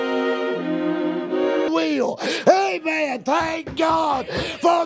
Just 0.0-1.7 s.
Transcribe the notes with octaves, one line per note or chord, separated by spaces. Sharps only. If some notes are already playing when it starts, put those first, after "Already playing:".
Already playing: C4 F#4 A#4 D#5
F3 C4 D#4
C4 D#4 F#4 A#4 C#5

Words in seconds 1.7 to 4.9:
will. Amen. Thank God for